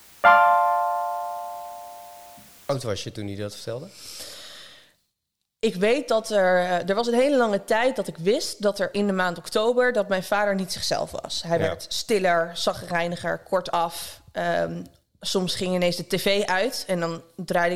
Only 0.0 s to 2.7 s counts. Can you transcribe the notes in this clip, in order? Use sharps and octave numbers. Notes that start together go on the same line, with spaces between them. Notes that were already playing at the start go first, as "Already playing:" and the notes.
D5 F5 A5 C6 D6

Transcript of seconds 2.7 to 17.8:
oud was je toen hij dat vertelde? Ik weet dat er. Eh, er was een hele lange tijd dat ik wist dat er in de maand oktober. dat mijn vader niet zichzelf was. Hij ja. werd stiller, zagrijniger, kortaf. Um, soms ging ineens de tv uit en dan draaide